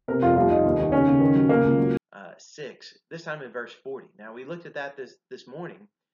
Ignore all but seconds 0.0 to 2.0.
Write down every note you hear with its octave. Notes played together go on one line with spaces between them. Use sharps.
C3 A#4
F1 F4
C2 F4
C2 D#4
D#2
D#3
C#3 C#4
C#3
D#3
F#3
C#3 A#3
C#2
F#3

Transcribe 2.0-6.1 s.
uh, 6, this time in verse 40. Now, we looked at that this, this morning,